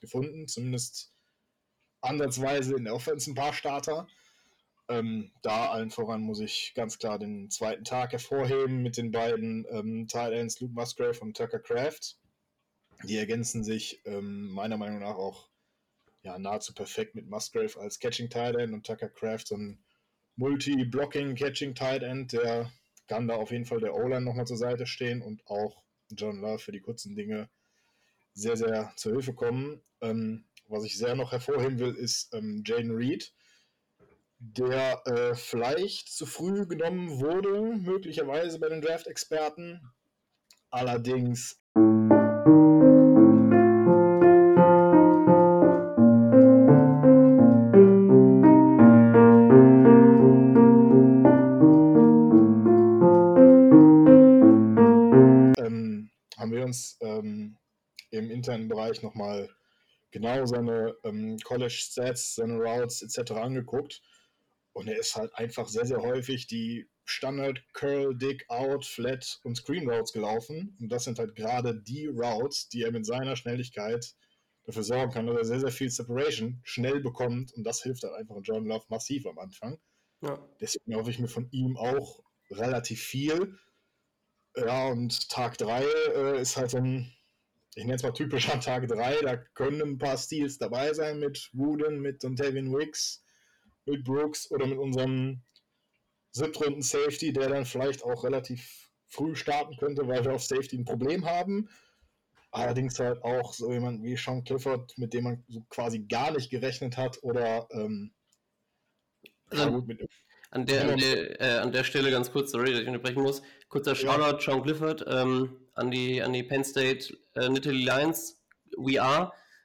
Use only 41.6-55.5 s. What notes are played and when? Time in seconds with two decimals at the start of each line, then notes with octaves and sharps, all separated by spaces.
41.76 A2
42.11 D4
42.46 D#3
42.81 C4
43.16 A2
43.51 F4
43.86 F3
44.21 F4
44.57 F3
44.92 D#4
45.27 F3
45.62 D4
45.97 A#2
46.32 C4
46.68 D3
47.03 C4
47.38 A#2
47.74 G3
48.09 C3
48.43 D#4
48.79 A#2
49.14 A#3
49.50 C3
49.85 A#3
50.19 C3
50.55 A#3
50.90 C3
51.25 D4
51.60 D#3
51.95 A#3
52.31 A2
52.66 F4
53.01 F3
53.36 C4
53.71 D#3
54.06 C4
54.41 A2
54.77 A#3
55.12 C3